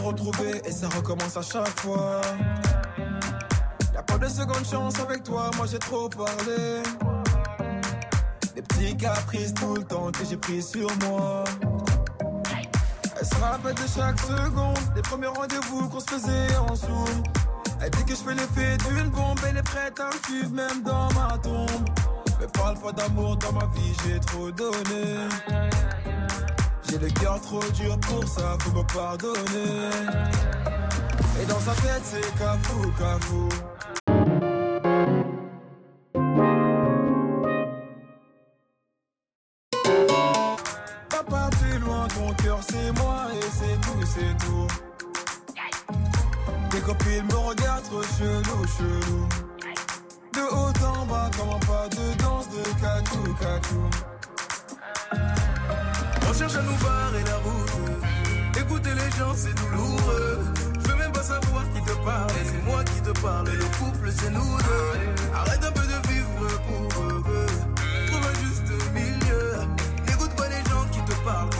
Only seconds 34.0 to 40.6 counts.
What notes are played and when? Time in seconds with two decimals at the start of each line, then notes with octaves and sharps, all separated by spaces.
34.08 F#2 A2 D4 D#4 G#4
34.26 D3 D#3 F3
34.42 F4 D5
34.84 F3 F4 G#4 C5 C#5
35.06 C#3 F#3 B3
36.15 D3 C4 F4 C5
36.35 A#3 D#4 G4 G#4 C5 D#5
36.83 C3 C#5
37.04 C4 C#4 C5
37.43 D#5
39.73 B4 C6
39.84 D#3 F3 F#3 G4 C#5
40.08 D3 C#4 C#5 E5 B5
40.34 A3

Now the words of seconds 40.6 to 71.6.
Papa, plus loin, ton cœur, c'est moi et c'est tout, c'est tout. Tes copines me regardent trop chelou, chelou. De haut en bas, comme un pas de danse de cacou, cacou. On cherche à nous barrer la route. Écouter les gens, c'est douloureux. Je veux même pas savoir qui te parle. C'est moi qui te parle. Le couple, c'est nous deux. Arrête un peu de vivre pour eux. Trouve un juste milieu. N'écoute pas les gens qui te parlent.